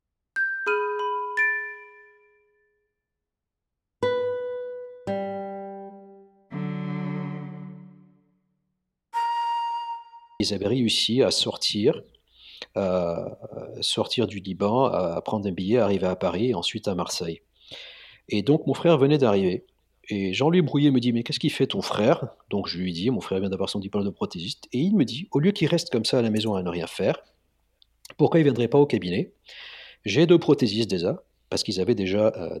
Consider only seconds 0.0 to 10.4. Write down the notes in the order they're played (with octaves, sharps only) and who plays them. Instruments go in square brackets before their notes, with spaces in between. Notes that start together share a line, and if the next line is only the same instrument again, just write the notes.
[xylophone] G6
G#4 B5 F6 D#7
B5
A6 D7
[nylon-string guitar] B4
G3
[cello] D3 F#3
[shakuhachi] A#5